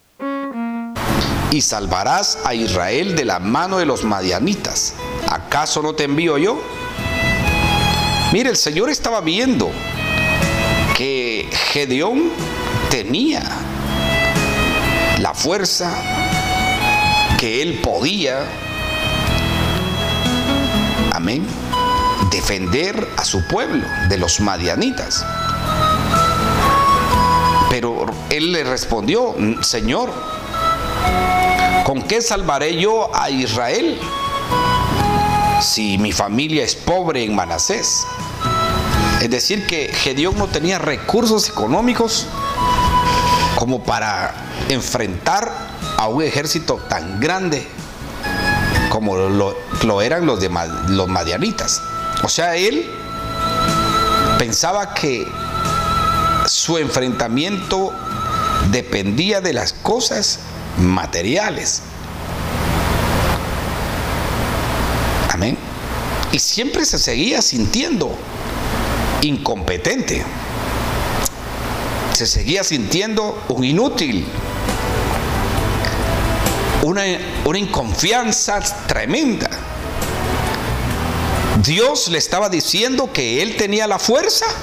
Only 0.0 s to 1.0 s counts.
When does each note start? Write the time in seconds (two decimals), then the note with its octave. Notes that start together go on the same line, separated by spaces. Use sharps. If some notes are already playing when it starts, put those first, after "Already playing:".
0.20 C#4
0.54 A#3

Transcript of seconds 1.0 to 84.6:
y salvarás a Israel de la mano de los madianitas. ¿Acaso no te envío yo? Mire, el Señor estaba viendo que Gedeón tenía la fuerza, que él podía, amén, defender a su pueblo de los madianitas. Pero él le respondió, Señor, ¿con qué salvaré yo a Israel si mi familia es pobre en Manasés? Es decir, que Gedeón no tenía recursos económicos como para enfrentar a un ejército tan grande como lo, eran los, de, los madianitas. O sea, él pensaba que su enfrentamiento dependía de las cosas materiales. Amén. Y siempre se seguía sintiendo incompetente. Se seguía sintiendo un inútil, una, una inconfianza tremenda. Dios le estaba diciendo que él tenía la fuerza